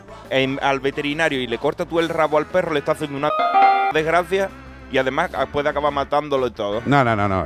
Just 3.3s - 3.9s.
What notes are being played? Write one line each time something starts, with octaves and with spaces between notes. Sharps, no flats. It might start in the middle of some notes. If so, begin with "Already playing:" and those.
Already playing: D#5
F5
G4
F5